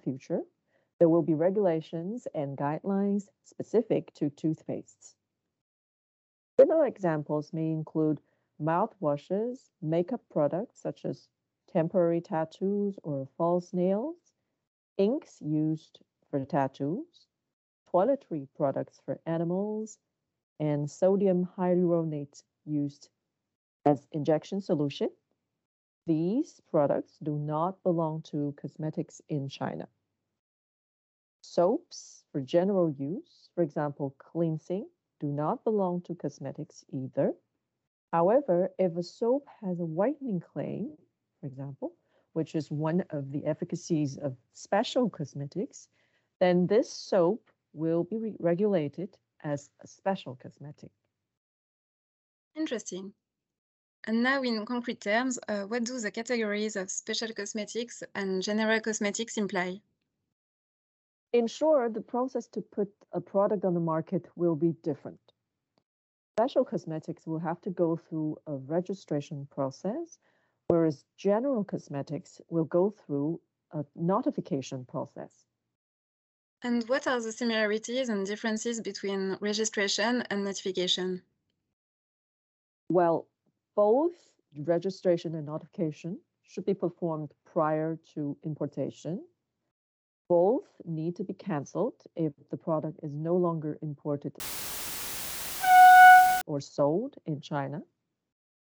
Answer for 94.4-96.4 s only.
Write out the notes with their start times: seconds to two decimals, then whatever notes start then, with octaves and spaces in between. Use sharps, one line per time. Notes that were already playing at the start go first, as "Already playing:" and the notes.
95.63 F#5